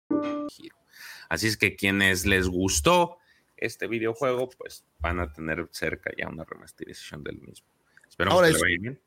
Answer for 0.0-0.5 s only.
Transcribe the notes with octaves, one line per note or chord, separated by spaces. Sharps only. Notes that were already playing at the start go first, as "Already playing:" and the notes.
D4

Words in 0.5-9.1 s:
giro. Así es que quienes les gustó este videojuego, pues van a tener cerca ya una remasterización del mismo. Esperamos Ahora que es- le vaya bien.